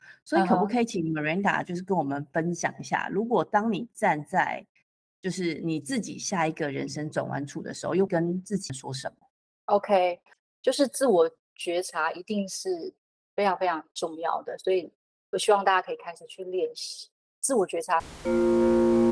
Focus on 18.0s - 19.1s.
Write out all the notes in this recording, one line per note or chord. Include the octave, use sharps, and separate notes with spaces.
A#3 F4 C5
A#3 F4 C5
A#3 F4 C5